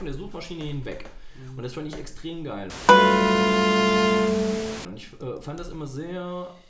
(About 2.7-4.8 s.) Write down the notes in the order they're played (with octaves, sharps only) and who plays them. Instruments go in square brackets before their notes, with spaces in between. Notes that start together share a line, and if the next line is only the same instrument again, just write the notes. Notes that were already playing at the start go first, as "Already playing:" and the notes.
[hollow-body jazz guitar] G2 F#3 [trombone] A3 [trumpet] F4 [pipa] B4